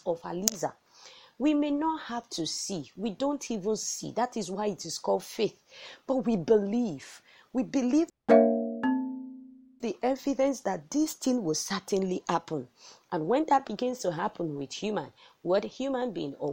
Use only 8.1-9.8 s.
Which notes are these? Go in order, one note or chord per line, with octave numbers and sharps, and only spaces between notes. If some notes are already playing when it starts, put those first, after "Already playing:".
A#3 D4 A#4 C#5 E5 F5
C4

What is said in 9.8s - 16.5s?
the evidence that this thing will certainly happen. And when that begins to happen with human, what human being or